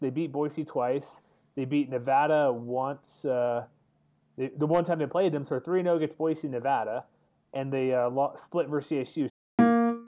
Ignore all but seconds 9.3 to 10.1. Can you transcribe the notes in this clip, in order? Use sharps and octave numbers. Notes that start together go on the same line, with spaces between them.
A#3